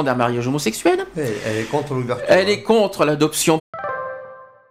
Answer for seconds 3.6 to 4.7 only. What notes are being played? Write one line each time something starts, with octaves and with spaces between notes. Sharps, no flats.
E5
G5
D5
C5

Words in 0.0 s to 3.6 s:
d'un mariage homosexuel. Elle, elle est contre l'ouverture. Elle est contre l'adoption